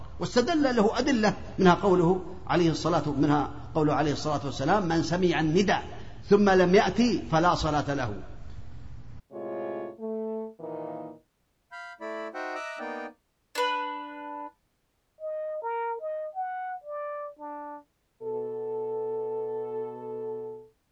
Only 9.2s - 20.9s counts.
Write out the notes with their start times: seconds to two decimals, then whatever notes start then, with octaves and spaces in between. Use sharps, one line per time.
9.32 A2 C3 G#3 F4 C#5
9.99 A3
10.60 A#2 D#3 E3 A#3 D#4
11.72 F5 B5 G6
12.01 A3 E4 D5 B5
12.34 D#4 F#4 C5 E5 F#5 G5
12.55 D#5 E5 A#5 D6 E6 F#6
12.79 A#3 B3 D#4 D5 G5
13.55 D4 B4
15.21 D#5
15.62 A#4
16.00 D#5
16.35 F#5
16.84 D5
17.39 D4
18.22 B2 A4